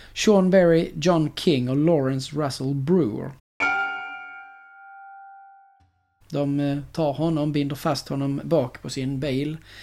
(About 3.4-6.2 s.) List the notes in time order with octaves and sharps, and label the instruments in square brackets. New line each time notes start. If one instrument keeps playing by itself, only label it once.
[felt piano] F#5 G5 F6 C#7 D7